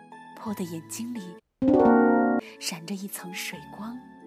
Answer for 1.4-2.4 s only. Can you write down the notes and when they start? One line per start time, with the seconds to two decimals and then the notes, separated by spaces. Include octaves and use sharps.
1.62 C4
1.68 D4
1.74 F#4
1.79 A#4
1.85 A#3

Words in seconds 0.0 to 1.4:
破的眼睛里